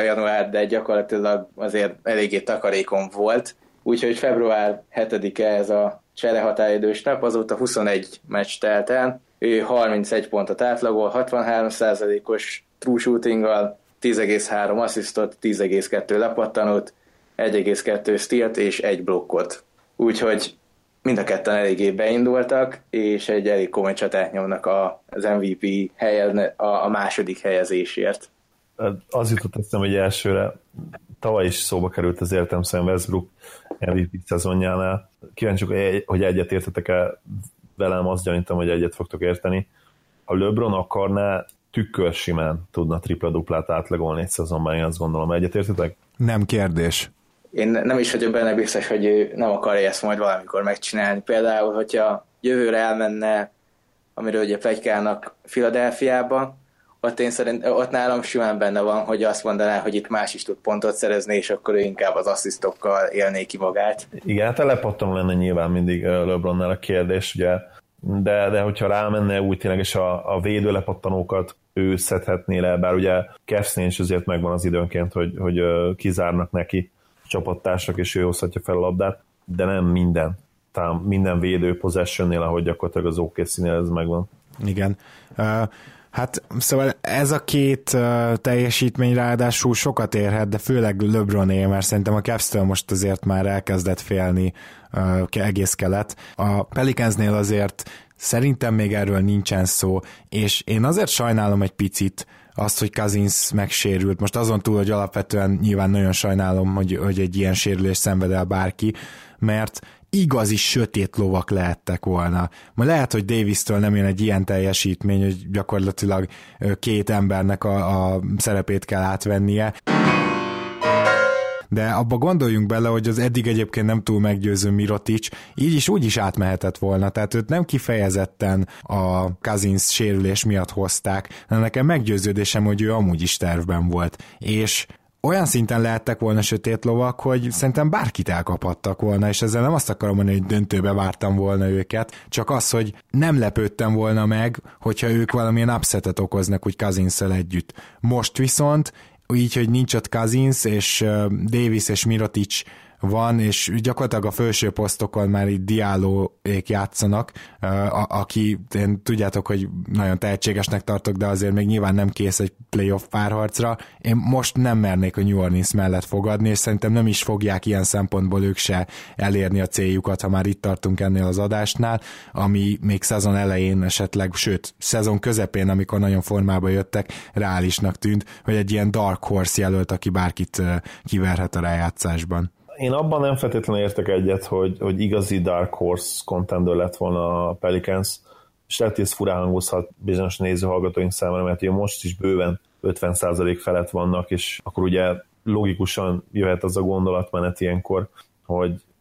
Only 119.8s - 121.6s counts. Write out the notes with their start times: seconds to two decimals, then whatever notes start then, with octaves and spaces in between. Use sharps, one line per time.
119.87 D3 D#3 F#3 A3 C4
120.04 G2 B2 F4 C#7 D#7
120.81 A1 A2 A#4 D#5 B5
121.05 C5 C#5 F#5 C6 F6 A#6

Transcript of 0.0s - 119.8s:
a január, de gyakorlatilag azért eléggé takarékon volt, úgyhogy február 7-e ez a csere határidős nap, azóta 21 meccs telt el, ő 31 pontot átlagol, 63%-os true shootinggal, 10,3 asszisztot, 10,2 lepattanót, 1,2 stealt és egy blokkot. Úgyhogy mind a ketten eléggé beindultak, és egy elég komoly csatát nyomnak az MVP helyen, a, a második helyezésért. Az jutott eszem, hogy elsőre tavaly is szóba került az értelmszerűen Westbrook MVP szezonjánál. Kíváncsiak, hogy egyet értetek-e velem, azt gyanítom, hogy egyet fogtok érteni. Ha LeBron akarná, tükör simán tudna tripla-duplát átlagolni egy szezonban, én azt gondolom. Egyetértitek? Nem kérdés. Én nem is vagyok benne biztos, hogy ő nem akarja ezt majd valamikor megcsinálni. Például, hogyha jövőre elmenne, amiről ugye plegykálnak Filadelfiába, ott én szerint, ott nálam simán benne van, hogy azt mondaná, hogy itt más is tud pontot szerezni, és akkor ő inkább az asszisztokkal élné ki magát. Igen, hát lepattam lenne nyilván mindig LeBronnál a kérdés, ugye, de, de hogyha rámenne úgy tényleg, és a, a védő lepattanókat ő szedhetné le, bár ugye Kevsznél is azért megvan az időnként, hogy, hogy kizárnak neki csapattársak, és ő hozhatja fel a labdát, de nem minden. Tám, minden védő possessionnél, ahogy gyakorlatilag az okc ez megvan. Igen. Uh, Hát szóval ez a két uh, teljesítmény ráadásul sokat érhet, de főleg LeBroné, mert szerintem a cavs most azért már elkezdett félni uh, egész kelet. A Pelicansnél azért szerintem még erről nincsen szó, és én azért sajnálom egy picit azt, hogy Kazins megsérült. Most azon túl, hogy alapvetően nyilván nagyon sajnálom, hogy, hogy egy ilyen sérülés szenved el bárki, mert igazi sötét lovak lehettek volna. Ma lehet, hogy Davis-től nem jön egy ilyen teljesítmény, hogy gyakorlatilag két embernek a, a szerepét kell átvennie,